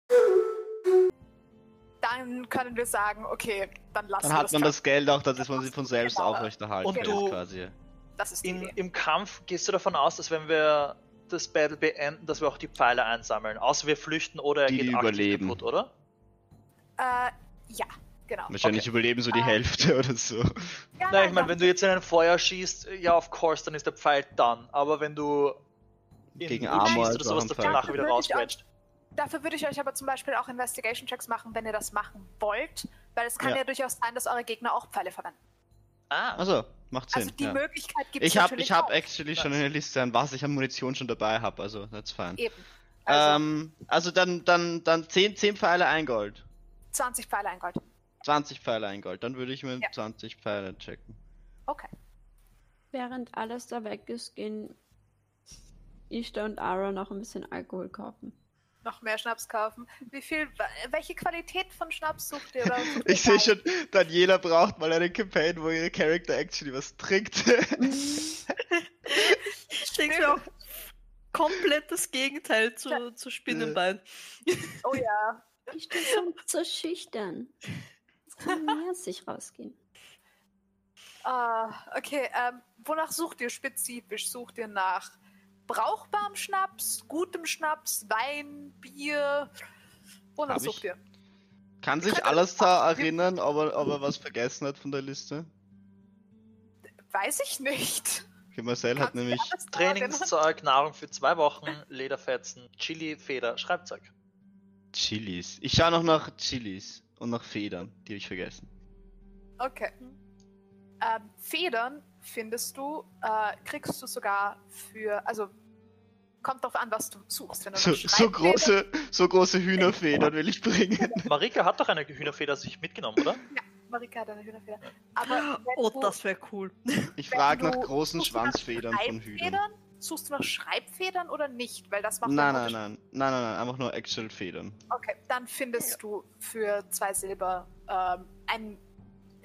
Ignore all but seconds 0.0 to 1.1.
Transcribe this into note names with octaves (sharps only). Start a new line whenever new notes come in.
B4
A4
F#4
A4
F#4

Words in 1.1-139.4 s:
dann können wir sagen, okay, dann lassen Dann wir hat das man das Geld auch, dass man sie von selbst Genau. aufrechterhalten Und kann, du- quasi. Das ist In. Im Kampf gehst du davon aus, dass wenn wir das Battle beenden, dass wir auch die Pfeile einsammeln. Außer wir flüchten oder er Die, geht die überleben. kaputt, oder? Äh, ja, genau. Wahrscheinlich überleben so die Ah. Hälfte oder so. Ja, Nein, ich meine, wenn du jetzt in ein Feuer schießt, ja, of course, dann ist der Pfeil dann. Aber wenn du in Gegen Armor schießt oder sowas, dass Pfeil. der nachher wieder rausquetscht. Dafür würde ich euch aber zum Beispiel auch Investigation-Checks machen, wenn ihr das machen wollt, weil es kann Ja. ja, durchaus sein, dass eure Gegner auch Pfeile verwenden. Ah, Also, macht Sinn. Also die ja. Möglichkeit gibt es Ich habe natürlich ich hab auch. actually schon eine Liste an was ich an Munition schon dabei habe, also that's fine. Eben. Also ähm, also dann, dann, dann 10, 10 Pfeile ein Gold. 20 Pfeile ein Gold. 20 Pfeile ein Gold. Dann würde ich mir Ja. 20 Pfeile checken. Okay. Während alles da weg ist, gehen Ishta und Ara noch ein bisschen Alkohol kaufen. Noch mehr Schnaps kaufen. Wie viel, welche Qualität von Schnaps sucht ihr? Sucht Ich sehe schon, Daniela braucht mal eine Campaign, wo ihre Character actually was trinkt. Ich denke mir auch komplett das Gegenteil zu, zu Spinnenbein. Oh ja. Ishta ist so schüchtern. Kann sich rausgehen. Ah, okay. Ähm, wonach sucht ihr spezifisch? Sucht ihr nach brauchbarem Schnaps, gutem Schnaps, Wein, Bier? Wonach Hab ich- sucht ihr? Kann sich Könnte- Alastar erinnern, ob er, ob er was vergessen hat von der Liste? Weiß ich nicht. Okay, Marcel hat du dir nämlich alles? Trainingszeug, Nahrung für zwei Wochen, Lederfetzen, Chili, Feder, Schreibzeug. Chilis. Ich schaue noch nach Chilis und nach Federn, die habe ich vergessen. Okay. Ähm, Federn findest du, äh, kriegst du sogar für, also kommt drauf an, was du suchst. Wenn du So, so große, so große Hühnerfedern will ich bringen. Marika hat doch eine Hühnerfeder sich mitgenommen, oder? Marika hat eine Hühnerfeder. Aber Oh, du, das wäre cool. Ich frage nach großen Schwanzfedern von Hühnern. Suchst du nach Schreibfedern oder nicht? Weil das macht Nein, nein, nein, nein, nein, nein, einfach nur actual Federn. Okay, dann findest du für zwei Silber ähm, ein